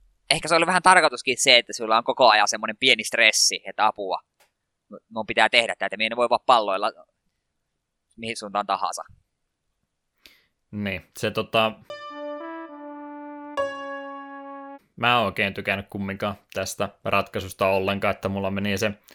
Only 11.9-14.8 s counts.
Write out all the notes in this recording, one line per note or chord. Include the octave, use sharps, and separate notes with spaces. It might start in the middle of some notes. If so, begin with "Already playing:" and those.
Already playing: D5
D4
E4
D4
C#4 C#5